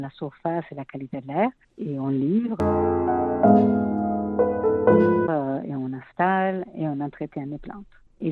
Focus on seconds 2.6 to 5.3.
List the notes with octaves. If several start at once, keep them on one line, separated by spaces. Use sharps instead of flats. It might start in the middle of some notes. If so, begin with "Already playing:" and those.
Already playing: F2 D3 G#3
F#5
G#2 G#3 B3 F5
B4
A4
G#2 F3 A3 B4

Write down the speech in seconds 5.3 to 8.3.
euh, et on installe, et on entretient les plantes. Et